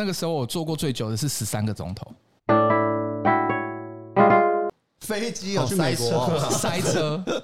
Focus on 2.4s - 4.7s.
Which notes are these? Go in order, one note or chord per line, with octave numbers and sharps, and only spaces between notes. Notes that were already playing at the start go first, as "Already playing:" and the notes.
A2 D4
E4
E4 F#4 G5
C#5
G3 G#3 F4
F4